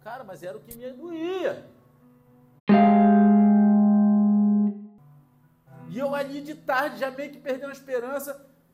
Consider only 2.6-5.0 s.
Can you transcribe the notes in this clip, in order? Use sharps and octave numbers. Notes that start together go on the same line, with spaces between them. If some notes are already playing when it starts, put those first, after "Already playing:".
G#3 G4 F5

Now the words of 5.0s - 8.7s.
E eu ali de tarde, já meio que perdendo a esperança,